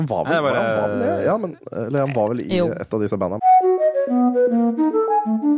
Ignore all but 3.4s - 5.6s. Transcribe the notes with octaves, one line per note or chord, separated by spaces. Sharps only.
F#5
F#4
D#5
C#5
B3
B4
A#3
D#4
A4
G#5
A3
D4